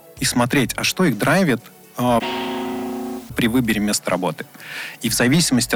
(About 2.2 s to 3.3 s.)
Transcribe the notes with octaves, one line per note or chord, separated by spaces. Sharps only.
A#3 C4 F#4 E5 A#5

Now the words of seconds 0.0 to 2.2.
и смотреть, а что их драйвит, а,